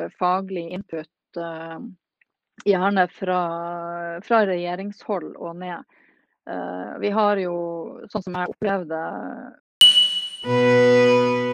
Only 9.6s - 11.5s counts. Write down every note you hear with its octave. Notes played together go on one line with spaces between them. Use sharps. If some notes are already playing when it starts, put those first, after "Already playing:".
F#7
B2 B3 B4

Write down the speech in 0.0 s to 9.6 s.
faglig input, eh, gjerne fra, fra regjeringshold og ned. Eh, vi har jo, sånn som jeg opplevde